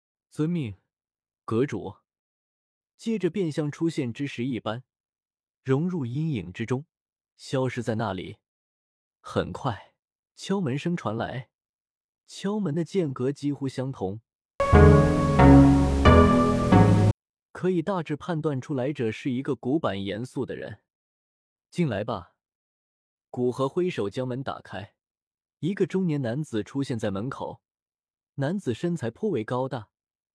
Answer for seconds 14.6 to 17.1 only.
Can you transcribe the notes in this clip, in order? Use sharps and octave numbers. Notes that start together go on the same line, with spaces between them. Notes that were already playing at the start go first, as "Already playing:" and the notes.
Already playing: C#5
E2 D3 G#3
C#2 C#3 F#3
E2 B2 G#3 D5
A1 G#2 F#3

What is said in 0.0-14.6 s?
：“遵命，阁主。”接着便像出现之时一般，融入阴影之中，消失在那里。很快，敲门声传来，敲门的间隔几乎相同，